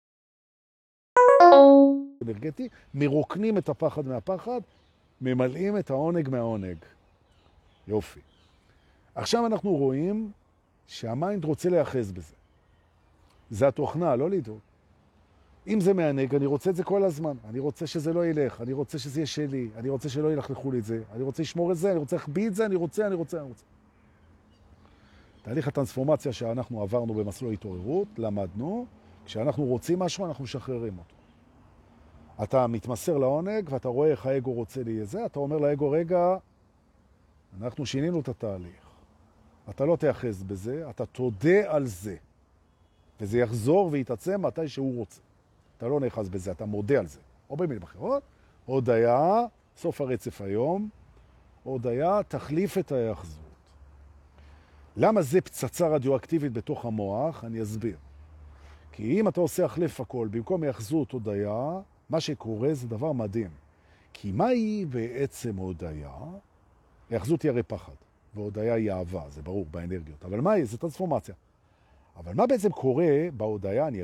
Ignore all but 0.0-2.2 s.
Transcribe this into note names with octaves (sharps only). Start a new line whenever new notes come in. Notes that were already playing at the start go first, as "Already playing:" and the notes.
B4
C#5
F4
C#4